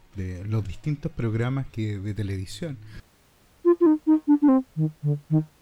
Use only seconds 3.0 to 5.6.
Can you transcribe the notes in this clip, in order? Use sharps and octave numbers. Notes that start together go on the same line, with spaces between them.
F4
F4
D#4
D#4
D4
D4
C4
D#3
D3
D#3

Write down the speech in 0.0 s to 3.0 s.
los distintos programas que de televisión